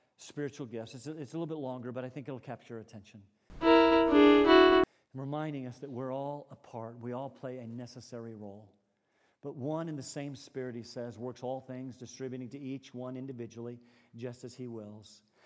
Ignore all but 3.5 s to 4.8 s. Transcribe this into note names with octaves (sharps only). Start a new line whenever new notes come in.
E4 A#4
D4 G#4
E4 F#4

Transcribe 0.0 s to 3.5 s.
spiritual gifts. It's a, it's a little bit longer, but I think it'll capture attention.